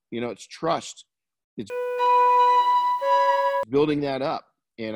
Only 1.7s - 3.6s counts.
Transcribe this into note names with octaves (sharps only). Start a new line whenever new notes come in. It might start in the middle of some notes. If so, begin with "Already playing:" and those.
Already playing: B4
B5
C#5 B5